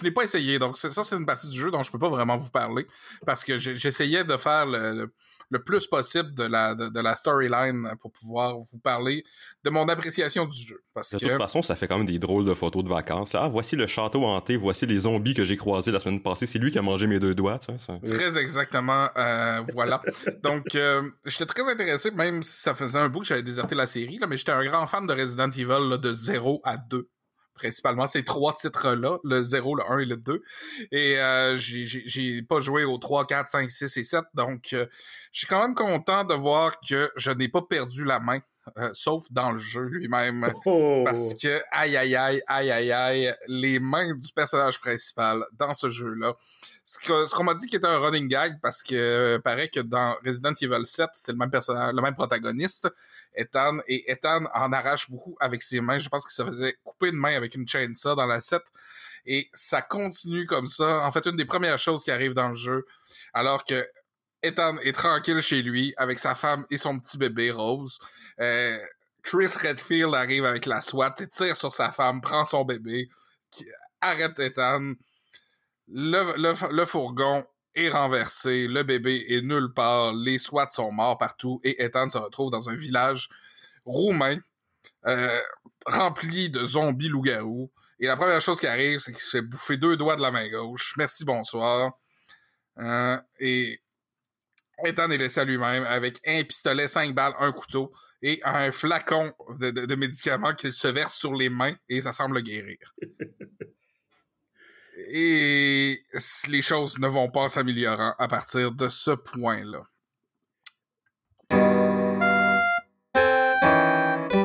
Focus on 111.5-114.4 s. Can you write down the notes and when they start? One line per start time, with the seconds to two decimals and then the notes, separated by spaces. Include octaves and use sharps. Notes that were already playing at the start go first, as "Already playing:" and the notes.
111.51 G2 B2 D#3
112.21 F5
113.15 C4 A4 G5 G#5
113.62 D#3 E3 C#4
114.30 G3 B4